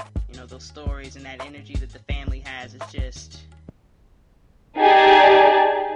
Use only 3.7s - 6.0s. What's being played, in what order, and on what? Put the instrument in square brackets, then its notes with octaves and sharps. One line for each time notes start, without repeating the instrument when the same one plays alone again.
[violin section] D#4 G4 G#4 D5 G#5 A5